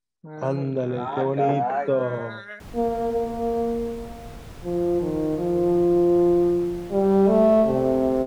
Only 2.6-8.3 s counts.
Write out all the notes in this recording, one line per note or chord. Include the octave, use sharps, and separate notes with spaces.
A#3
A#3
F3
D#3
F3
G3
A3
C3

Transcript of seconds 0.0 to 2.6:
Ándale, Ah, qué bonito, caray.